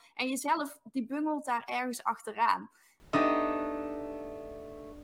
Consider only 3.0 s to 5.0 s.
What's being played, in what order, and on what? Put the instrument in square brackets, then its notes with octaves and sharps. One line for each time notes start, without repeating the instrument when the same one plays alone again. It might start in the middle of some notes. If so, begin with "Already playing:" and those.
[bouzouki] A3 [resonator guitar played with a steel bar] B3 D#4 G4 [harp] D4 D#6